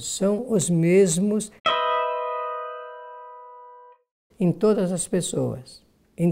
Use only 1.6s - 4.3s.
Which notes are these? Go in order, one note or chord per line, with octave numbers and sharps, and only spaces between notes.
B4 C5 D#5 E5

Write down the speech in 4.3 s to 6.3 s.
em todas as pessoas, em